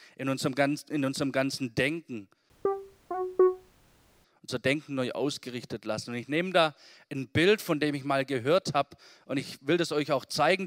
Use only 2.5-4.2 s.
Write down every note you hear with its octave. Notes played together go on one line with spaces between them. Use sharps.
G4
F4
F#4
F#4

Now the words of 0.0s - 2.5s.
in unserem, in unserem ganzen Denken,